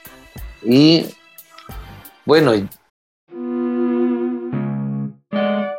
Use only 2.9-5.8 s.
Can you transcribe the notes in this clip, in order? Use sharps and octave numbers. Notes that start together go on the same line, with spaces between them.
B3 F4
C#3 G#3
G#3 A3 D5 D#5 F#5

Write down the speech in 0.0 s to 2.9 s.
Y bueno,